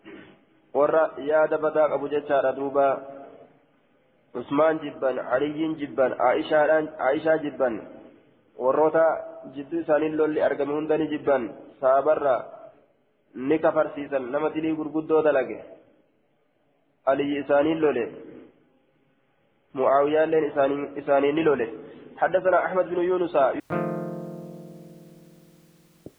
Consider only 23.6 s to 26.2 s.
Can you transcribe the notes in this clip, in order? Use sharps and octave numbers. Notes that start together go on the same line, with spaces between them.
D#3 F3 A3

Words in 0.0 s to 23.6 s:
ورا يا دبدا أبو جتار دوبا عثمان جبا علي جبا عائشة عائشة جبا وروتا جدو سانين لولي أرقمون دني جبا سابرا ni kafarsiisan nama dilii gurguddoo dalage. Aliyyi isaaniin lole. معاوية إساني لولي حدثنا أحمد بن يونس